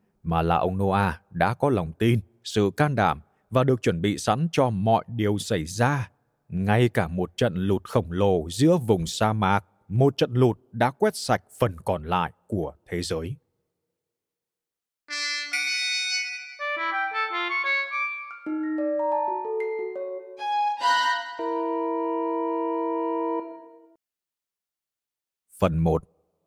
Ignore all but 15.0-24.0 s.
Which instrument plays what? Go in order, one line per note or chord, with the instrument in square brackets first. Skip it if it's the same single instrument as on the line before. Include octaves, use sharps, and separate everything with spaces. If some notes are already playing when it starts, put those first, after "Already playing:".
[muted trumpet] D4
[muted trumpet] F#5 [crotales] B6 D7 D#7
[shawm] D5
E4
G5
A4
F4
C#6
C#5
D6
[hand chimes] F6
D#4
A#6
D5
A#5
A5
F#4
A4
C7
F#4
C#5
[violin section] G#5
F5 A#5 B5 F#6 G6 A#6
[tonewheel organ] E4 A#4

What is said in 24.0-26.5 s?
Phần 1.